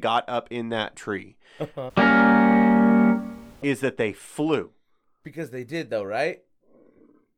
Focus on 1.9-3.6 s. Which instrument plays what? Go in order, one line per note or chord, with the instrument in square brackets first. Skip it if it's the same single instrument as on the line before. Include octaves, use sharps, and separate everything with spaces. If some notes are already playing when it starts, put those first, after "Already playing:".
[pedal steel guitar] G3 A#3 C#4 A#4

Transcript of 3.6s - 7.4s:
is that they flew. Because they did though, right?